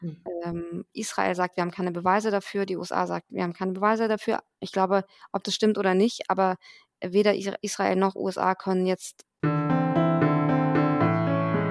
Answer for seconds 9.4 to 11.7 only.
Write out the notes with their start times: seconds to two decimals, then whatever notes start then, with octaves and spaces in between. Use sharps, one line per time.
9.43 D3 D#3
9.69 E3 C4
9.96 E3 E4
10.22 D3 D#3
10.49 C4
10.75 D3
11.01 A2 E3
11.27 C#4
11.54 G#3